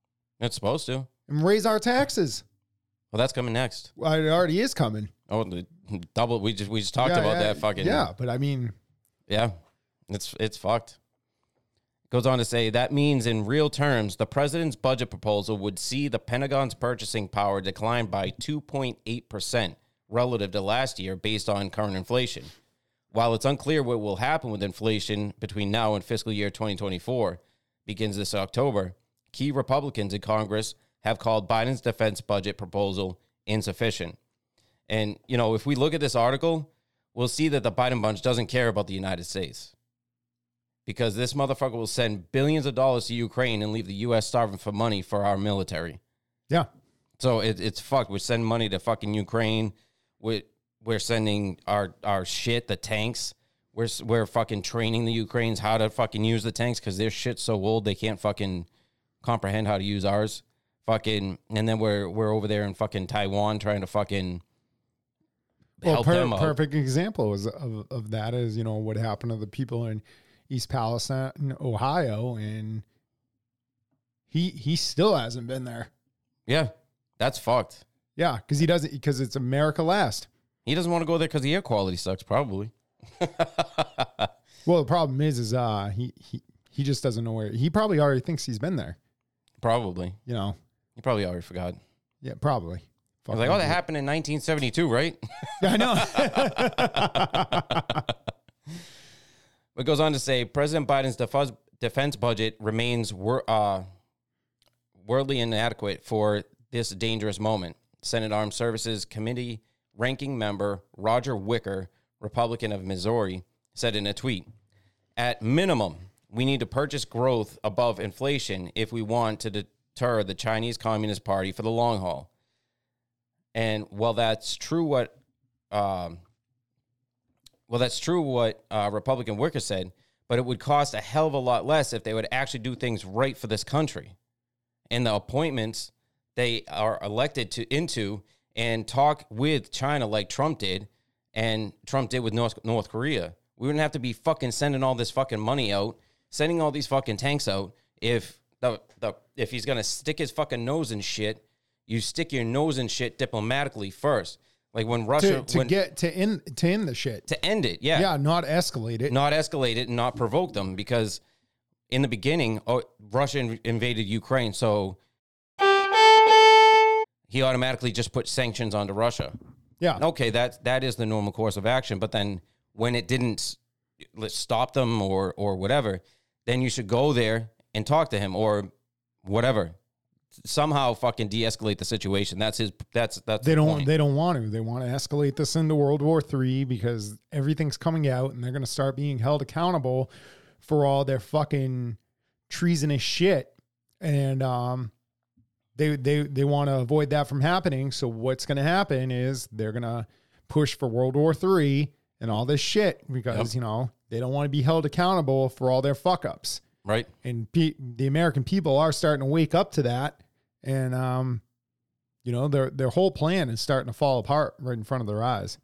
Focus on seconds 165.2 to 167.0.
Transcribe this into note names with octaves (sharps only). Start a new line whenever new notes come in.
G4
A4
A4